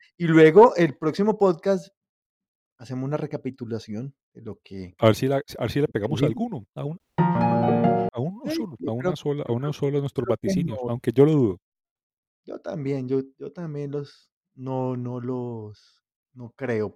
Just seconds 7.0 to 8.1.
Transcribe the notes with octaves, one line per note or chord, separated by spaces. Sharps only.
F3 A#5
A#2
G#5
A#2
F#5
A#3
F#3 F5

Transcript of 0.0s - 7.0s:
Y luego el próximo podcast hacemos una recapitulación de lo que A ver si la a ver si le pegamos a alguno, a un